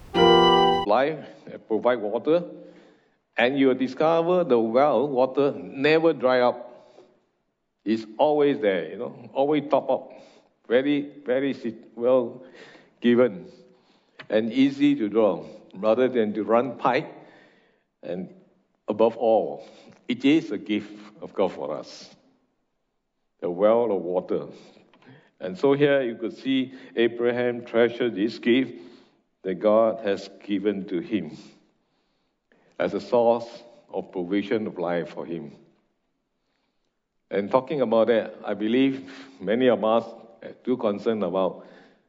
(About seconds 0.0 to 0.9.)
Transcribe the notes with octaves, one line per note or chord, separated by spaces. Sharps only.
B2 F3 F4 G4 A#4 B5